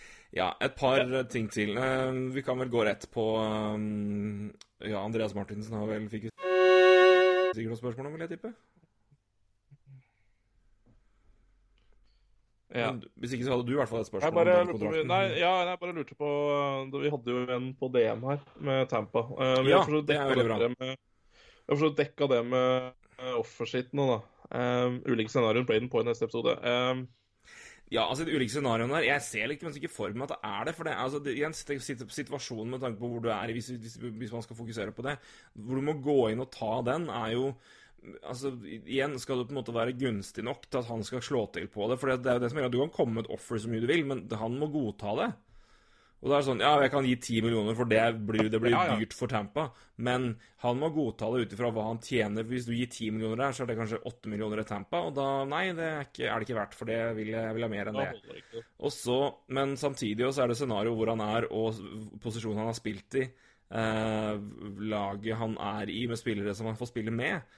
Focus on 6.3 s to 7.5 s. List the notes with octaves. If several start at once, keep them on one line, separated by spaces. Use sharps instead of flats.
F#4 C#5